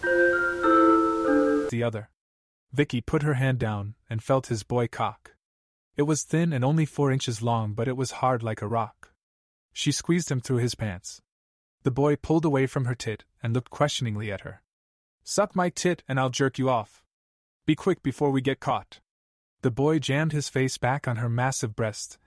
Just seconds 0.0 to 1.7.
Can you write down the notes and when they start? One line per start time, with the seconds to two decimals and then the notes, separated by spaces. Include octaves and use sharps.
0.03 F4 C5 G6
0.18 G6
0.33 F6
0.63 E4 A4 C5 E6
1.25 D4 A4 C5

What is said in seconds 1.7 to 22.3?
the other. Vicky put her hand down and felt his boy cock. It was thin and only four inches long, but it was hard like a rock. She squeezed him through his pants. The boy pulled away from her tit and looked questioningly at her. Suck my tit and I'll jerk you off. Be quick before we get caught. The boy jammed his face back on her massive breast